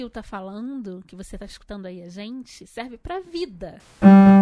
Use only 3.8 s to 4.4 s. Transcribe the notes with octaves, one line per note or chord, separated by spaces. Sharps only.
G3